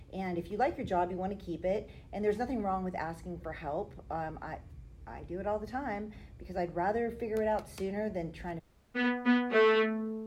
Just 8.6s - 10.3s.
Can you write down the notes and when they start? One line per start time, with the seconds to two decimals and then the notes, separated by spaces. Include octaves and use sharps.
8.96 B3
9.25 B3
9.52 A3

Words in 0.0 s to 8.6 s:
And if you like your job, you want to keep it. And there's nothing wrong with asking for help. Um, I, I do it all the time because I'd rather figure it out sooner than trying